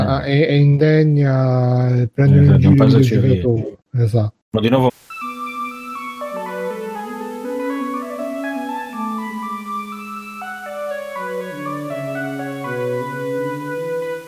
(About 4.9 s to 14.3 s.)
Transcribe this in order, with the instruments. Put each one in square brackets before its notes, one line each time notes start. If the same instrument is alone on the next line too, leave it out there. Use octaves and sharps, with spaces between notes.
[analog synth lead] E6
[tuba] B3 [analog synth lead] D6
[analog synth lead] D6
[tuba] B3
[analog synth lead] E6
[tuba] B3 [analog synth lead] C#6
[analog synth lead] D5
[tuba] F#3 [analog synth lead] A4
[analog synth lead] B4
[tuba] G#3 [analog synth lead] A4
[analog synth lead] G#4
[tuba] B3
[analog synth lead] A4
[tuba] C#4 [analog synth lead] B4
[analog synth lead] B4
C#5
[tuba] B3
[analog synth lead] D5
E5
D5
[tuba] C#4 [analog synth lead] E5
[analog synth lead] G#5
[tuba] B3
[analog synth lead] A5
[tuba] A3 [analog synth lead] D6
[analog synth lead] B5
[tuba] G#3
[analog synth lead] D6
D6
E6
E6
F#5
D5
C#5
[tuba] F#3 [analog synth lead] B4
[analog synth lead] C#5
[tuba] D3
[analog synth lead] D5
[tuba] C#3 [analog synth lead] E5
[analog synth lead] F#5
C#5
[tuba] B2 [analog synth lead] B4
[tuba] C#3
D3
E3
[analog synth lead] B4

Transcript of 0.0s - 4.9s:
Ah, è, è indegna e prendono Eh, in non giro giocatori esatto Ho di nuovo